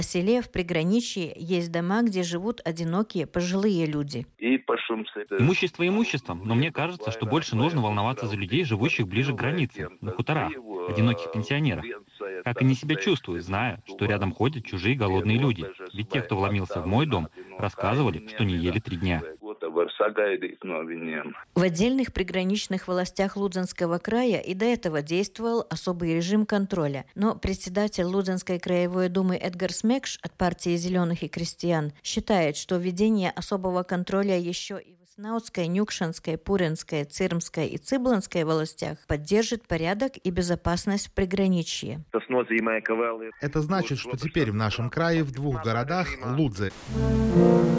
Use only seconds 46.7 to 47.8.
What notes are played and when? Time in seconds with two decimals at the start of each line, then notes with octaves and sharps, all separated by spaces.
46.89 C2 A3
47.30 D3 E3 F3 A#3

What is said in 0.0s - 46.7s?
селе в приграничье есть дома, где живут одинокие пожилые люди. Имущество имуществом, но мне кажется, что больше нужно волноваться за людей, живущих ближе к границе, на хуторах, одиноких пенсионеров. Как они себя чувствуют, зная, что рядом ходят чужие голодные люди. Ведь те, кто вломился в мой дом, рассказывали, что не ели три дня. В отдельных приграничных властях Лудзенского края и до этого действовал особый режим контроля. Но председатель Лудзенской краевой думы Эдгар Смекш от партии «Зеленых и крестьян» считает, что введение особого контроля еще и в Снаутской, Нюкшинской, Пуринской, Цирмской и Цыбланской властях поддержит порядок и безопасность в приграничье. Это значит, что теперь в нашем крае в двух городах, Лудзе